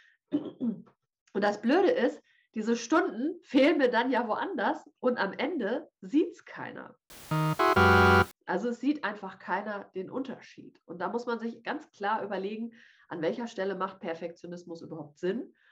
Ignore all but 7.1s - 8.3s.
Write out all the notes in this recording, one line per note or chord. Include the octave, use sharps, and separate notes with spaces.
D#3
E4 F#4 G#4 C6
F#2 G#3 F#4 G4 B4 F6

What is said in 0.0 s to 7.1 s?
Und das Blöde ist, diese Stunden fehlen mir dann ja woanders und am Ende sieht es keiner.